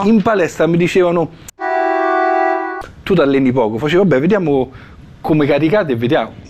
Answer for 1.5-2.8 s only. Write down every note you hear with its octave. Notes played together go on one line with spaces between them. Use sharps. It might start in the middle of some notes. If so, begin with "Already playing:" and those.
E4 F#4 G4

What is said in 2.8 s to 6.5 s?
tu ti alleni poco, facevo, vabbè, vediamo come caricate e vediamo.